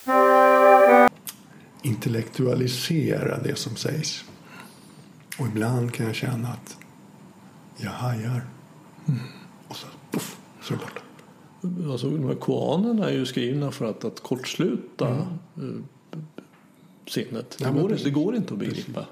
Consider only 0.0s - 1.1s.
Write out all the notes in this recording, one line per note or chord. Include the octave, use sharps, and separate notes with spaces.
C4 G4 D5 G5
B3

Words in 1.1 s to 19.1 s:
intellektualisera det som sägs. Och ibland kan jag känna att jag hajar. Mm. Och så puff, så är det borta. Alltså, de här koanerna är ju skrivna för att, att kortsluta mm. sinnet. Det, ja, går, det går inte att begripa.